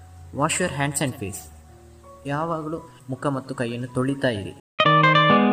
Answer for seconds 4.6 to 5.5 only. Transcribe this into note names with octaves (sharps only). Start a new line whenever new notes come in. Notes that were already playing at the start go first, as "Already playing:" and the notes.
D#5
D#3 D5
C5
D5
G#3 B3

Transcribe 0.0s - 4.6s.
Wash your hands and face ಯಾವಾಗಲೂ ಮುಖ ಮತ್ತು ಕೈಯನ್ನು ತೊಳಿತಾ ಇರಿ.